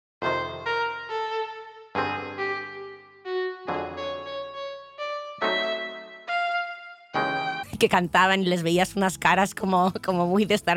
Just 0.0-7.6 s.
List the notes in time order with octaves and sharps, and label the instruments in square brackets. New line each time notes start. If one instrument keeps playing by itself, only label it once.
[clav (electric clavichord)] F2 C3 D#3 [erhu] C5
[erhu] A#4
A4
[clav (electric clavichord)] G2 D3 G3 C4 [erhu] G#4
[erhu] G4
F#4
[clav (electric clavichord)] F2 D3 F#3 [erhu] G#4
[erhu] C#5
C#5
C#5
D5
[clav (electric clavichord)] F#3 A3 C4 D#4 [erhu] E5
[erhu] F5
[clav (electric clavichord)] D#2 C#3 E3 G#3 [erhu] G5